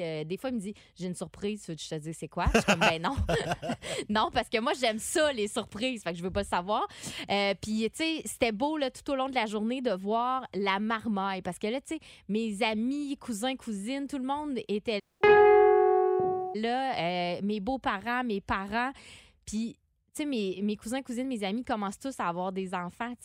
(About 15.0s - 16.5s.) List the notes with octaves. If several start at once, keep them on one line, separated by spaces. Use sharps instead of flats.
F#4 G#4